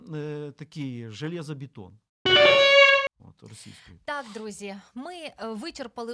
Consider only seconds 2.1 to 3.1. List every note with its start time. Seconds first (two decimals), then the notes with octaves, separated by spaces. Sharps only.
2.26 F#4
2.36 D5
2.46 C#5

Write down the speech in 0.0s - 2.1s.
е, такий железобетон.